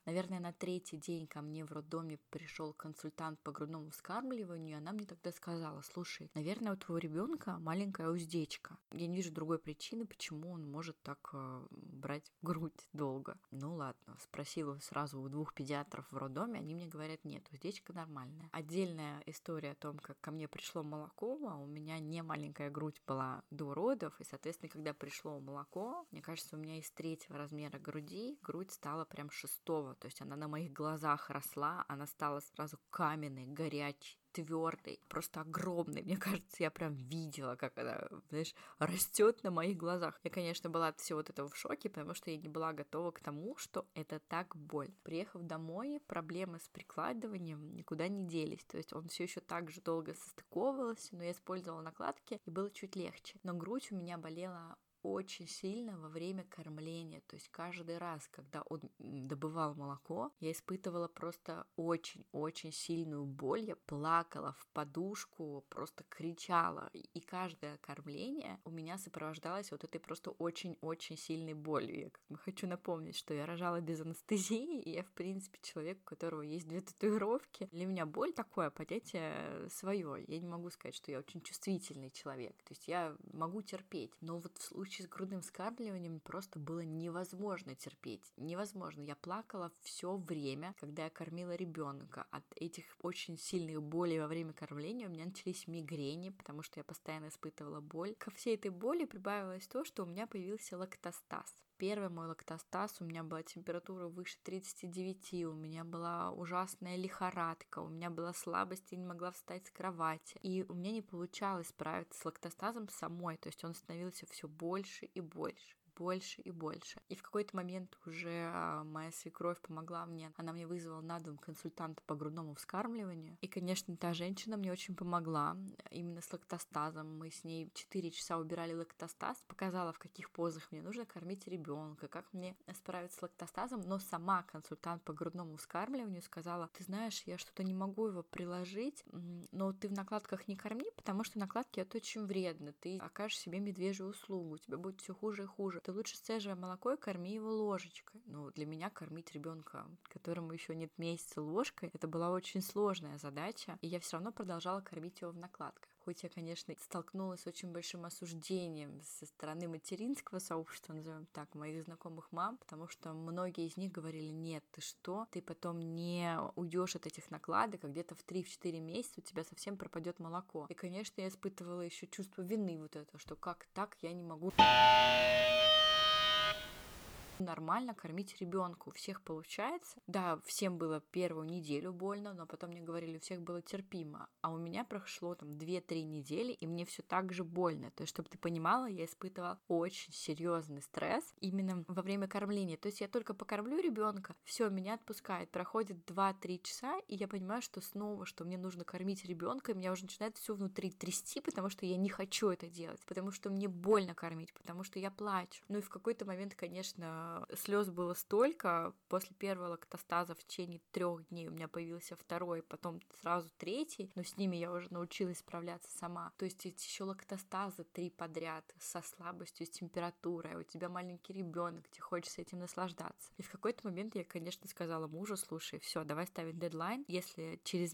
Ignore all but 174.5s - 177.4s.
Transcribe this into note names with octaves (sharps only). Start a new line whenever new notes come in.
D#5 F#5 A5